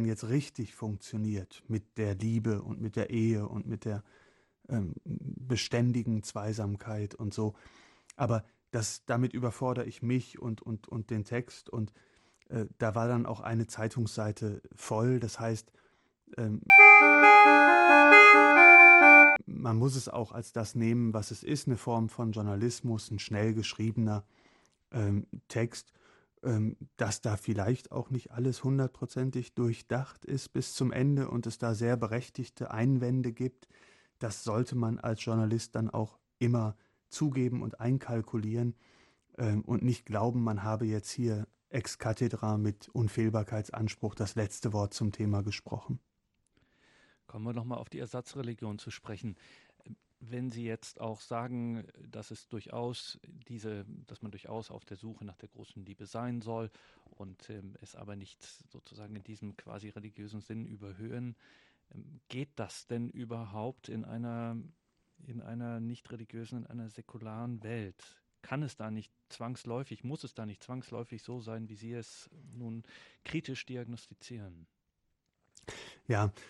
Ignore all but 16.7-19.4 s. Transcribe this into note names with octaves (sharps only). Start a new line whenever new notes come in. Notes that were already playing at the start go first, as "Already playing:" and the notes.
Already playing: G5
G#4
D4
G#4 G#5
D4
F4
D4
G#4 G#5
D4
F4 G5
F4
D4 G5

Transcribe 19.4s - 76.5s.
man muss es auch als das nehmen, was es ist, eine Form von Journalismus, ein schnell geschriebener ähm, Text dass da vielleicht auch nicht alles hundertprozentig durchdacht ist bis zum Ende und es da sehr berechtigte Einwände gibt. Das sollte man als Journalist dann auch immer zugeben und einkalkulieren ähm, und nicht glauben, man habe jetzt hier ex cathedra mit Unfehlbarkeitsanspruch das letzte Wort zum Thema gesprochen. Kommen wir nochmal auf die Ersatzreligion zu sprechen wenn Sie jetzt auch sagen, dass es durchaus diese, dass man durchaus auf der Suche nach der großen Liebe sein soll und ähm, es aber nicht sozusagen in diesem quasi religiösen Sinn überhöhen, ähm, geht das denn überhaupt in einer in einer nicht religiösen, in einer säkularen Welt? Kann es da nicht zwangsläufig, muss es da nicht zwangsläufig so sein, wie Sie es nun kritisch diagnostizieren? Ja,